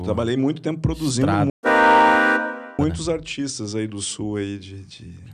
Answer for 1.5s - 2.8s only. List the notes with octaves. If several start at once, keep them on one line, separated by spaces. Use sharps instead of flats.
A#3 C4 D#4 G4 A#4 B4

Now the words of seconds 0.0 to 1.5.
Trabalhei muito tempo produzindo Estrada, né?